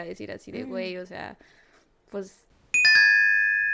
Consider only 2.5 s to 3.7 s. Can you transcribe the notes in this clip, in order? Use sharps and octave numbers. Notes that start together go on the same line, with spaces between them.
D#7
A6
G#6